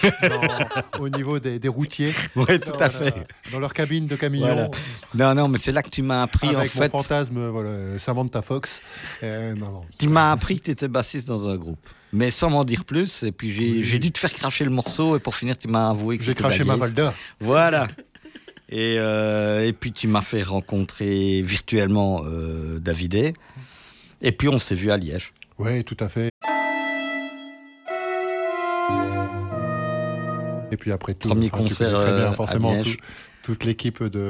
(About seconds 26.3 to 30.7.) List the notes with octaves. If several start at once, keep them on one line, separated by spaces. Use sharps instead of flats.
C#4 D#4 E5 A5
F#4 E5
F4
G2
A#2 E3 D#5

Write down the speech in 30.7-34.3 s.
Et puis après tout, Premier tu concert, très bien, euh, à forcément, Liège. tout- toute l'équipe de.